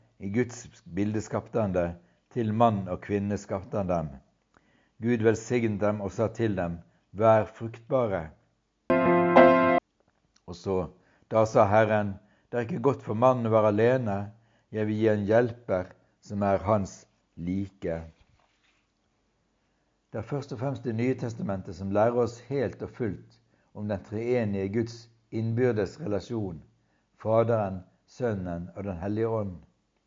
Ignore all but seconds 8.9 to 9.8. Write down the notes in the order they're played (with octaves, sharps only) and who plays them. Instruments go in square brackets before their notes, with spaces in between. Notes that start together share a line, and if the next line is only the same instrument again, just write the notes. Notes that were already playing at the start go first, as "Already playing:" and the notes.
Already playing: [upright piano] F3 C4 F4 C5 E5
F3
C4 F4 C5 E5